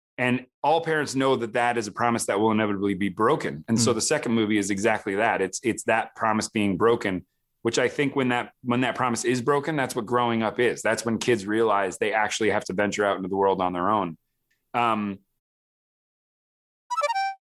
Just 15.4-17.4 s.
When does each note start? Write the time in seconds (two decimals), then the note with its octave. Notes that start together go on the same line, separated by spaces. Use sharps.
16.90 B5
16.96 E6
17.02 D5
17.08 A#5
17.14 G5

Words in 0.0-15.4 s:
And all parents know that that is a promise that will inevitably be broken. And mm. so the second movie is exactly that. It's it's that promise being broken which I think when that when that promise is broken, that's what growing up is. That's when kids realize they actually have to venture out into the world on their own. Um,